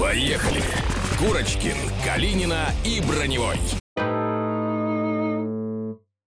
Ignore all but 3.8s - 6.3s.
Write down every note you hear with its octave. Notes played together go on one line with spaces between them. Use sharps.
A2 D#4 G4 B4